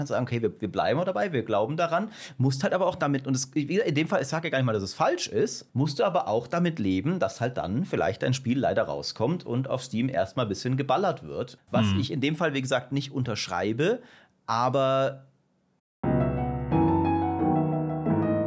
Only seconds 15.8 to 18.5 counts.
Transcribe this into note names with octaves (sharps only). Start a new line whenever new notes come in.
C#2 B2 F#3 B3 D#5
E5
F#5
F#2 E3 B3 G#5
A5
G#5
F#5
D#2 D#3 F#3 B3 F#5
E5
E5
E5
G#2 E3 A3 E5
D#5